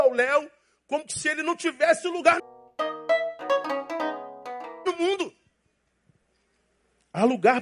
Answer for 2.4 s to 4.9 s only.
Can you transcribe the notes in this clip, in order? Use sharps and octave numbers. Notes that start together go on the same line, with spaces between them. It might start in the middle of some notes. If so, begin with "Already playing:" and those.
Already playing: B2 A#3
D#3 A#3 D#5
E5
D#3 F#3 B3
C#5
D#4
C#4
E4
C#3 G#3 B3 D#4
B3
E3 A#3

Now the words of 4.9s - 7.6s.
no mundo. Há lugar